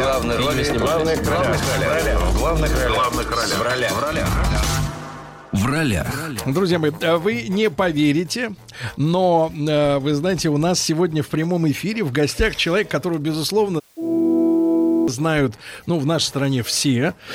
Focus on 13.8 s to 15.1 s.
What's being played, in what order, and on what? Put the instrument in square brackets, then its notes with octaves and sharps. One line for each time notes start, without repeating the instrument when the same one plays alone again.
[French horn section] B2 G3 B3 E4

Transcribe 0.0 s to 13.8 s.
Главные роли снимались. В главных ролях. В главных ролях. В главных ролях. В ролях. В ролях. В ролях. Друзья мои, а вы не поверите, Но, э, вы знаете, у нас сегодня в прямом эфире в гостях человек, которого, безусловно,